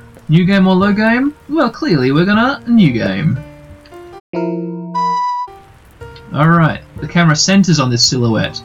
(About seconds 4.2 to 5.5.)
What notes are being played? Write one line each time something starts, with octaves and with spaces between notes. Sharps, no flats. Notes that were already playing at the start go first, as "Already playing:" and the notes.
F3 E4 A#4
B5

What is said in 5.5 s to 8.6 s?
Alright, the camera centers on this silhouette.